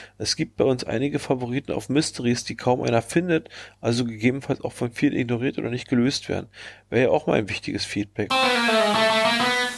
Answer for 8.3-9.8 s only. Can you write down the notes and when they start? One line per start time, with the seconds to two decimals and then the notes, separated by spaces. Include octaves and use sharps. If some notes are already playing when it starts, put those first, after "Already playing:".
8.31 C4
8.43 B3
8.55 A#3
8.68 A3
8.80 G#3
8.95 A3
9.10 A3
9.25 A#3
9.41 B3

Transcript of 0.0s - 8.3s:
Es gibt bei uns einige Favoriten auf Mysteries, die kaum einer findet, also gegebenenfalls halt auch von vielen ignoriert oder nicht gelöst werden. Wäre ja auch mal ein wichtiges Feedback.